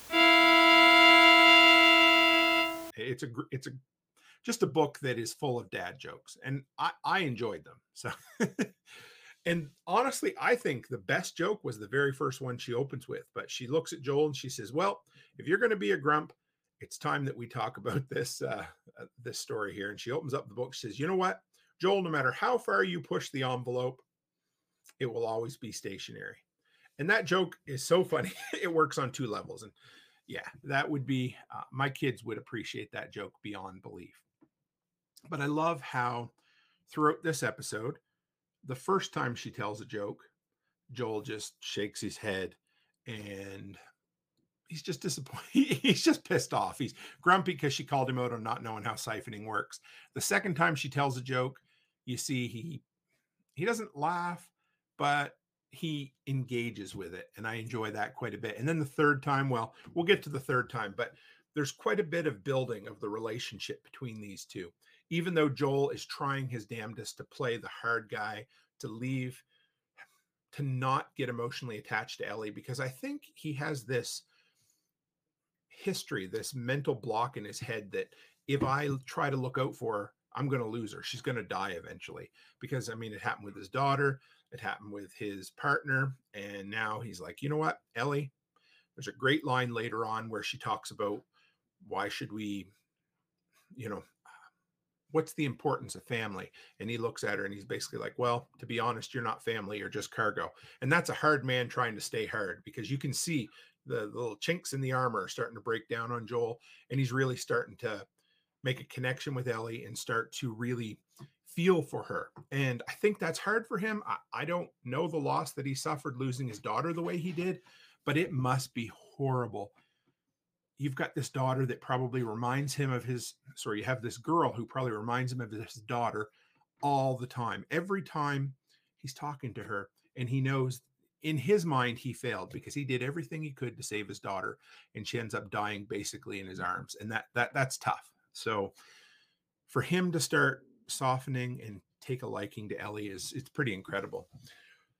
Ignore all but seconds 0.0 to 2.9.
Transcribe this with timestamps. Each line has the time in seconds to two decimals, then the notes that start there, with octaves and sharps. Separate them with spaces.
0.12 E4 F5